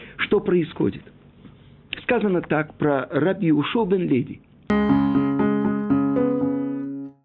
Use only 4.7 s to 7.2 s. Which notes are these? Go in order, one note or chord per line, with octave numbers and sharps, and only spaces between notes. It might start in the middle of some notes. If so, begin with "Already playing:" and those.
Already playing: C#2 G#3
C#3
C#3
G#3
G#3
C#3
B3
C#3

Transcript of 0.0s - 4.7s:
Что происходит? Сказано так про Раби Ушо Леви,